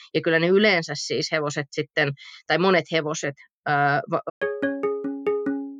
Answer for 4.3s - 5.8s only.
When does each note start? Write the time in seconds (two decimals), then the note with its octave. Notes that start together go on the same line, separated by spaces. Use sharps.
4.42 G#4 C#5
4.62 C#4 C#5
4.83 G#4
5.04 C#4
5.27 G#4
5.46 C#4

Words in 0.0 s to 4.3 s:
ja kyllä ne yleensä siis hevoset sitten, tai monet hevoset ää,